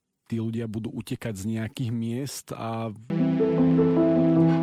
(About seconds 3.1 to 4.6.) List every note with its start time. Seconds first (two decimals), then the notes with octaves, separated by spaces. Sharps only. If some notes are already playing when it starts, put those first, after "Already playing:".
Already playing: E3 G3 E4
3.19 C4
3.39 A4
3.58 C4
3.78 A4
3.96 E4
4.16 C4
4.36 E3